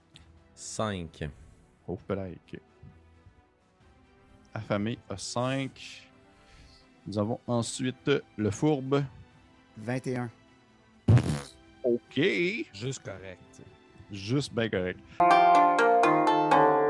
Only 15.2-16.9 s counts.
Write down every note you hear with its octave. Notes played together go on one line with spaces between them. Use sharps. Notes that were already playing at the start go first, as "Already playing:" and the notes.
Already playing: F3 E4
G4
D4
A#3
D#3 F4
A4
D3 C#4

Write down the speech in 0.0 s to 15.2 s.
5. Oh, like. Affamé a 5. Nous avons ensuite le fourbe. 21. OK. Juste correct. Juste bien correct.